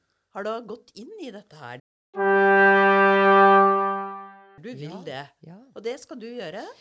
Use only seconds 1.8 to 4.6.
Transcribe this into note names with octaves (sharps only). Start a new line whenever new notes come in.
G3 G4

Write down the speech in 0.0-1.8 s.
har da gått inn i dette her.